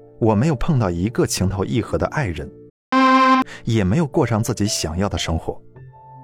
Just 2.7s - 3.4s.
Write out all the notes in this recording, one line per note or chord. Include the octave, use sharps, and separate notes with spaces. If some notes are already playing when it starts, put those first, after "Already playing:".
C4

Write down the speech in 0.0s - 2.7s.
我没有碰到一个情投意合的爱人。